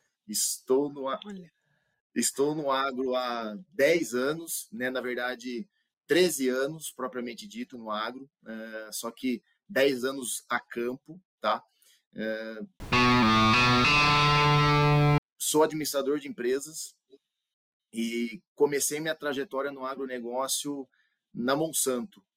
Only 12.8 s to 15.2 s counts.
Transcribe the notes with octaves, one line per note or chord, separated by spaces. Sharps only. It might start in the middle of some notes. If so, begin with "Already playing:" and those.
B2
A2
B2
D3